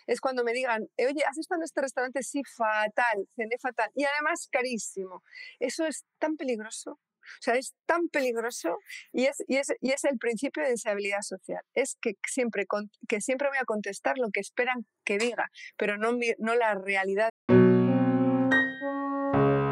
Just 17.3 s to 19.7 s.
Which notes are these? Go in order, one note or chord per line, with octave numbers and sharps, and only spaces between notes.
B2 F#3
C4
G6 A#6
C#4
C#2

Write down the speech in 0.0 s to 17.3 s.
Es cuando me digan, oye, ¿has estado en este restaurante? Sí, fatal, cené fatal. Y además carísimo. Eso es tan peligroso. O sea, es tan peligroso y es, y es, y es el principio de deshabilidad social. Es que siempre, que siempre voy a contestar lo que esperan que diga, pero no, no la realidad